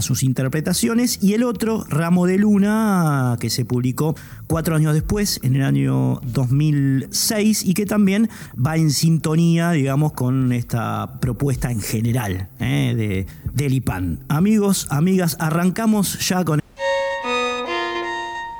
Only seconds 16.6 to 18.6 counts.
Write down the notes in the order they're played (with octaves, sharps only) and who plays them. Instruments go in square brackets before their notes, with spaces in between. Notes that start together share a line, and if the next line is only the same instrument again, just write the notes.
[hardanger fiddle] C#5 A#5
B3 D#6
F4 A#4
A#5